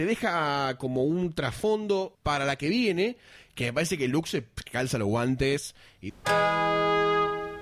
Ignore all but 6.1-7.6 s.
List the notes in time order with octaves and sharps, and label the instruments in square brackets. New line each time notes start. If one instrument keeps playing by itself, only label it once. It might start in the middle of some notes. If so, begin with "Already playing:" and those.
[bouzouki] E3 G#3 [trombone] G#4